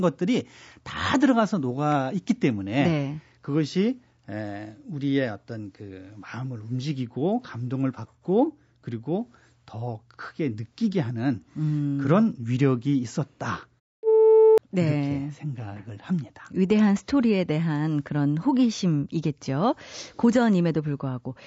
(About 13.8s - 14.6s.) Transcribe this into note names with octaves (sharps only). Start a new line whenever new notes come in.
A4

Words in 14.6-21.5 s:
네. 이렇게 생각을 합니다. 위대한 스토리에 대한 그런 호기심이겠죠. 고전임에도 불구하고.